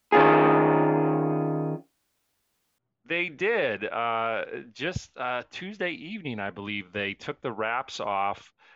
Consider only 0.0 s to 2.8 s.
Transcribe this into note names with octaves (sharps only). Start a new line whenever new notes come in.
D#3 C#4 F4 G#4